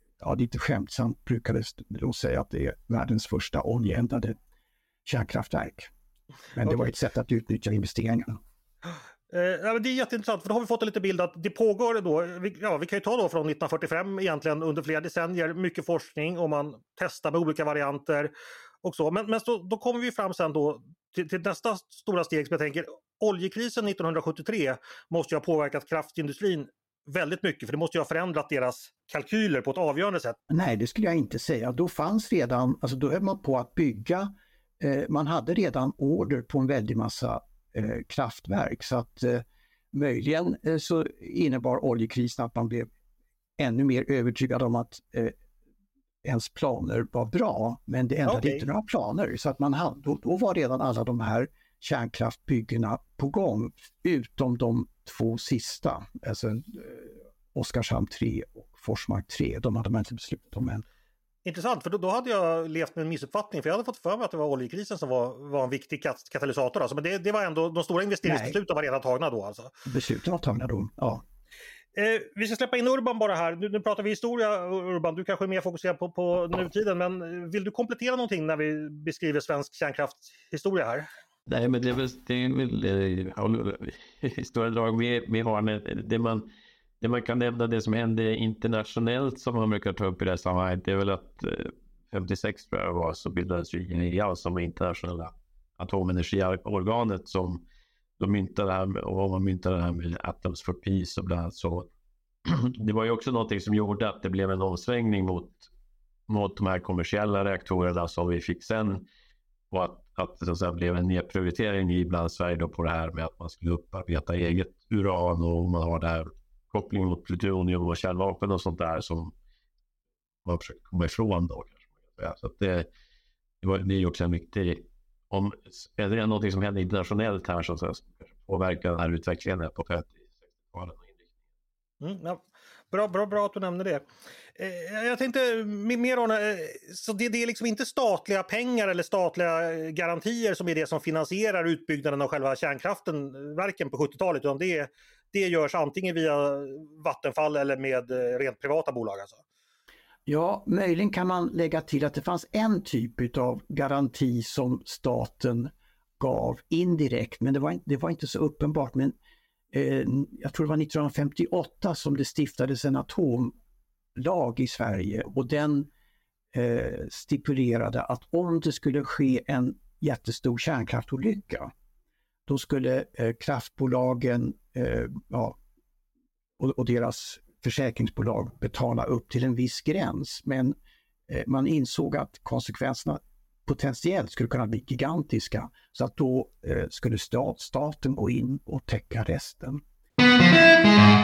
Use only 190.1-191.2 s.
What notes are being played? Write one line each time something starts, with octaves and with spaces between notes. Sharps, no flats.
B3
F3
E4
G#3
G#2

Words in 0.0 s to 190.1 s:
ja, lite skämtsamt brukades då säga att det är världens första oljeeldade kärnkraftverk. Men det var ett sätt att utnyttja investeringarna. Eh, det är jätteintressant för då har vi fått en liten bild att det pågår då, vi, ja, vi kan ju ta då från 1945 egentligen under flera decennier, mycket forskning och man testar med olika varianter och så. Men, men så, då kommer vi fram sen då till, till, nästa stora steg som jag tänker, oljekrisen 1973 måste ju ha påverkat kraftindustrin väldigt mycket för det måste ju ha förändrat deras kalkyler på ett avgörande sätt. Nej, det skulle jag inte säga. Då fanns redan, alltså då höll man på att bygga, eh, man hade redan order på en väldig massa eh, kraftverk så att eh, möjligen eh, så innebar oljekrisen att man blev ännu mer övertygad om att ens planer var bra, men det ändrade okay. inte några planer. Så att man hade, då, då var redan alla de här kärnkraftbyggena på gång, utom de två sista, alltså Oskarshamn 3 och Forsmark 3. De hade man inte beslutat om än. Intressant, för då, då, hade jag levt med en missuppfattning. För jag hade fått för mig att det var oljekrisen som var, var en viktig kat katalysator. Alltså. Men det, det, var ändå, de stora investeringsbesluten var redan tagna då alltså? Besluten var tagna då, ja. Eh, vi ska släppa in Urban bara här. Nu, nu, pratar vi historia Urban, du kanske är mer fokuserad på, på nutiden. Men vill du komplettera någonting när vi beskriver svensk kärnkraftshistoria här? Nej, men det är väl, det är väl eh, stora drag vi, vi har. Det man, det man kan nämna, det som hände internationellt som man brukar ta upp i det här sammanhanget, det är väl att eh, 56 tror jag var så bildades ju IAEA som internationella atomenergiorganet som de myntade det här med, och man myntade det här med Atoms for Peace och bland annat så. Det var ju också någonting som gjorde att det blev en omsvängning mot, mot de här kommersiella reaktorerna som vi fick sen och att, att det så att säga, blev en nedprioritering i bland Sverige då på det här med att man skulle upparbeta eget uran och man har det här koppling mot plutonium och kärnvapen och sånt där som man försöker komma ifrån då. Kanske Så det, det, var, det är ju också en viktig, om, är det någonting som händer internationellt här som påverkar den här utvecklingen på 50-60-talet Mm, ja. Bra, bra, bra att du nämner det. Eh, jag tänkte mer om, eh, så det, det, är liksom inte statliga pengar eller statliga garantier som är det som finansierar utbyggnaden av själva kärnkraften, eh, verken på 70-talet, utan det, det görs antingen via Vattenfall eller med eh, rent privata bolag? Alltså. Ja, möjligen kan man lägga till att det fanns en typ av garanti som staten gav indirekt, men det var, det var inte så uppenbart. Men eh, jag tror det var 1958 som det stiftades en atomlag i Sverige och den eh, stipulerade att om det skulle ske en jättestor kärnkraftolycka, då skulle eh, kraftbolagen eh, ja, och, och, deras försäkringsbolag betala upp till en viss gräns. Men eh, man insåg att konsekvenserna potentiellt skulle kunna bli gigantiska. Så att då eh, skulle stat, staten gå in och täcka resten.